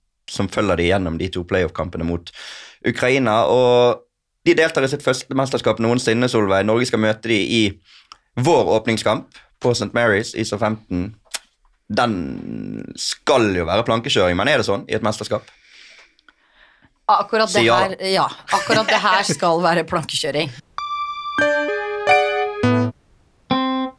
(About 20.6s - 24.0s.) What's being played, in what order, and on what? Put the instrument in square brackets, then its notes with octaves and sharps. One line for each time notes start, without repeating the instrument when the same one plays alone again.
[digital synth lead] D6
[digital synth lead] D4 [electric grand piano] D5 G6
[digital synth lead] G#4
[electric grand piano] D5 F#5 D7
[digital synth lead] A2 [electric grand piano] B3
[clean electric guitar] C4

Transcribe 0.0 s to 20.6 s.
som følger de gjennom de to playoff-kampene mot Ukraina. Og de deltar i sitt første mesterskap noensinne, Solveig. Norge skal møte de i vår åpningskamp på St. Mary's i SO15. Den skal jo være plankekjøring, men er det sånn i et mesterskap? Akkurat det, her, ja, akkurat det her skal være plankekjøring.